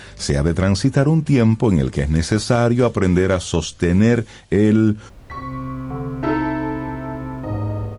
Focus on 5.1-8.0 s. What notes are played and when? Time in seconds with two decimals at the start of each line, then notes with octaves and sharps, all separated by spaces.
5.30 B1 C3 C#6 B6
5.90 D3
6.23 D#4 E4 A4 E5
7.43 A1 E2 G#2 D#5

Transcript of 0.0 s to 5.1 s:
se ha de transitar un tiempo en el que es necesario aprender a sostener el